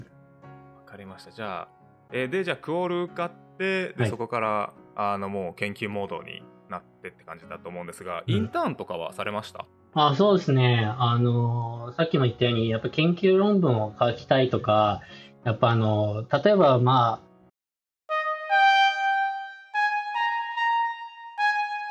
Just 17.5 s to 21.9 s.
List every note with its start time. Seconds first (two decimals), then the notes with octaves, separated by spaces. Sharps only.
18.10 D#5
18.51 G5
19.75 G#5
20.15 A#5
20.57 A#5
21.39 G#5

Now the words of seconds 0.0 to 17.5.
わ、うん、かりました。じゃあ、えー、で、じゃあクオール受かって、で、はい、そこから、あの、もう研究モードになってって感じだと思うんですが、インターンとかはされました、あそうですね。あの、さっきも言ったように、やっぱ研究論文を書きたいとか、やっぱあの、例えばまあ、